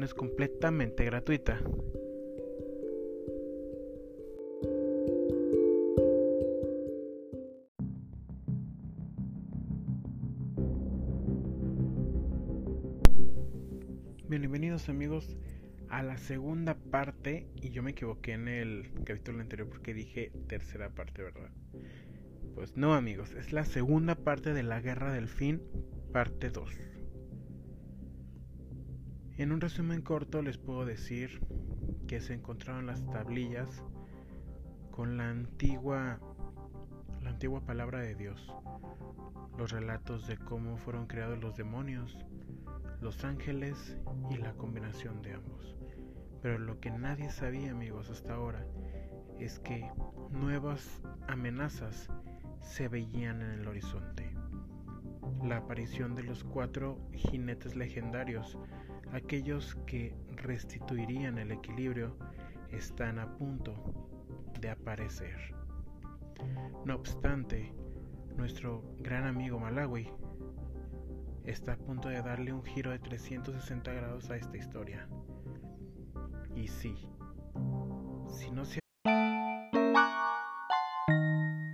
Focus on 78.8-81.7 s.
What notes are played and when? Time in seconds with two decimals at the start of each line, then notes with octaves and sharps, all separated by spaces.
79.05 A3 E5 F#5 A5 D7
79.73 A#3 C#4 A#4 E5
79.94 G#5 A#5 C#6 D6 F#6
80.70 F#5 A5 C6
81.08 D#3 A#6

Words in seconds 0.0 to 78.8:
es completamente gratuita. Bienvenidos amigos a la segunda parte y yo me equivoqué en el capítulo anterior porque dije tercera parte, ¿verdad? Pues no amigos, es la segunda parte de la Guerra del Fin, parte 2. En un resumen corto les puedo decir que se encontraron las tablillas con la antigua la antigua palabra de Dios, los relatos de cómo fueron creados los demonios, los ángeles y la combinación de ambos. Pero lo que nadie sabía, amigos, hasta ahora, es que nuevas amenazas se veían en el horizonte. La aparición de los cuatro jinetes legendarios, aquellos que restituirían el equilibrio, están a punto de aparecer. No obstante, nuestro gran amigo Malawi está a punto de darle un giro de 360 grados a esta historia. Y sí, si no se